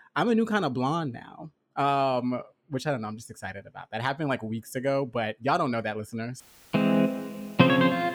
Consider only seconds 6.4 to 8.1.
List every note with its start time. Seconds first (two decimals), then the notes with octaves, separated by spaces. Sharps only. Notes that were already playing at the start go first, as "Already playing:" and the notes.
6.74 E3 G#3 C4
7.60 C#3 F3 C4 C5
7.70 C#5
7.81 C5
7.92 F4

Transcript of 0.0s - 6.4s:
I'm a new kind of blonde now. Um, which I don't know, I'm just excited about. That happened like weeks ago, but y'all don't know that listeners.